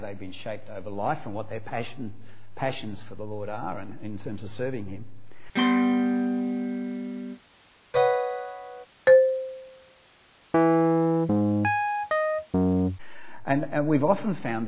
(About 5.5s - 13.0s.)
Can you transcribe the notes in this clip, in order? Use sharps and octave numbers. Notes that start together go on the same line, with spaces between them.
G3 B3 C6
B4 C#5 D#5 F#5
C5
E3
G#2
G#5
D#5
F#2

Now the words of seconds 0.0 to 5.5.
they've been shaped over life and what their passion, passions for the Lord are and, in terms of serving Him.